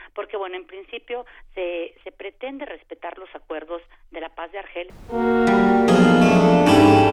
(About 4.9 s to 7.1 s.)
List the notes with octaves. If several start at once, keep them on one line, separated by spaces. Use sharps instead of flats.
A#3 F#4
G3
B1 F3 D#4 G#4 F5
F2 A3 D4 A4
G#2 C#4 E4 G4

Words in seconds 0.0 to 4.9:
porque bueno, en principio se, se pretende respetar los acuerdos de la paz de Argel,